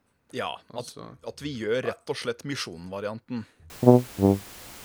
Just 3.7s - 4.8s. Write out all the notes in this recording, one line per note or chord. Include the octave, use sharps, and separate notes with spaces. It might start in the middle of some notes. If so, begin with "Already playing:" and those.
B2
G2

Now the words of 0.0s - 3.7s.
Ja, at, Altså. at vi gjør rett og slett misjonvarianten.